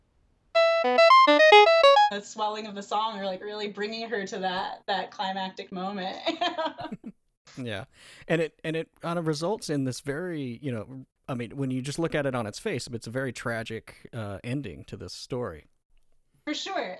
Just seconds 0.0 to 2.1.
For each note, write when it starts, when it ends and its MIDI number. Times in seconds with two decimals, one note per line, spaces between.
0.55 0.83 76
0.84 0.98 59
0.98 1.06 76
1.10 1.23 84
1.27 1.35 62
1.39 1.51 75
1.52 1.62 68
1.66 1.79 76
1.83 1.92 73
1.96 2.06 80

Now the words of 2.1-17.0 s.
the swelling of the song are like really bringing her to that that climactic moment. Yeah, and it and it kind of results in this very you know, I mean, when you just look at it on its face, it's a very tragic uh, ending to this story. For sure.